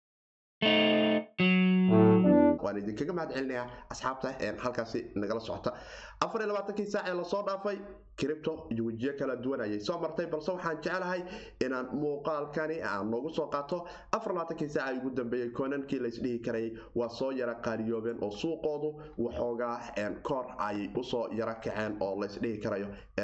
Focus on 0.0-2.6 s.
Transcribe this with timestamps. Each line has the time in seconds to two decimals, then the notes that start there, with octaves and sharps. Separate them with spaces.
0.62 A3 D#4
1.40 F#3
1.89 A2
2.24 E2 D4 D5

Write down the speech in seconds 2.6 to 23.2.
Waan idinkaga mahad asxaabta halkaasi nagala socota. Afar iyo labaatankii saac ee la soo dhaafay cripto iyo wejiyo kala duwan ayay soo martay balse waxaan jeclahay inaan muuqaalkani aan noogu soo qaato. Afar labaatankii saac ay ugu dambeeyey koonankii laysdhihi karayay waa soo yara qaaliyoobeen oo suuqoodu waxoogaa kor ayay u soo yara kaceen oo laysdhihi karayo.